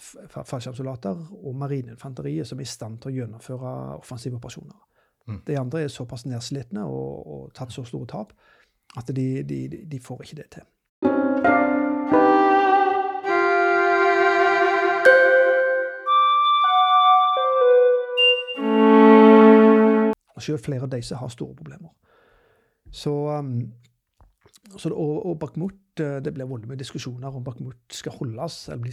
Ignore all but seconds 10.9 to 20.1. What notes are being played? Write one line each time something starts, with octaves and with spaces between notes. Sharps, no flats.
C4 C#4 D#4
C4 D4 D5 F5
D#4 G4 B4
F4 G4
C5 G6
D6
F#5
C5
B4
F7
A3 C#4